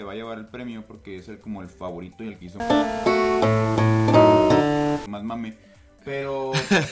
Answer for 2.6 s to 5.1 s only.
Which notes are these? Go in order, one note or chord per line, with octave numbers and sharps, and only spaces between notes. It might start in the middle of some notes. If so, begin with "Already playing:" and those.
Already playing: A#3
A3 D4
A3 F#4
A2
A2
D4
F#2 D#4
D3